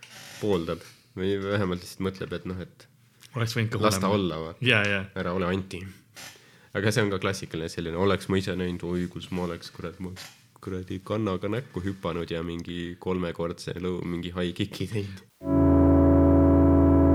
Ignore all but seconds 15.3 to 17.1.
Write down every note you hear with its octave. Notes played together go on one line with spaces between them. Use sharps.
E2 C#3 F#3 C#4 E4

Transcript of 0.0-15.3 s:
pooldab või vähemalt lihtsalt mõtleb, et noh, et oleks võinud ka las ta. olla, vaata, ja, ja, ära ole anti. aga see on ka klassikaline selline, oleks ma ise näinud, oi kus ma oleks, kurat, ma oleks kuradi kannaga näkku hüpanud ja mingi kolmekordse lõu, mingi high kick'i teinud.